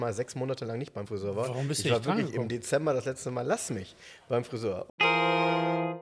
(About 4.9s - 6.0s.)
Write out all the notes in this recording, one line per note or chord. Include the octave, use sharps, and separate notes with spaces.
E3 F3 G#4 A#4 C5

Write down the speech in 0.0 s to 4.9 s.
Mal sechs Monate lang nicht beim Friseur war. Warum bist du ich war nicht wirklich im? Dezember das letzte Mal, lass mich, beim Friseur.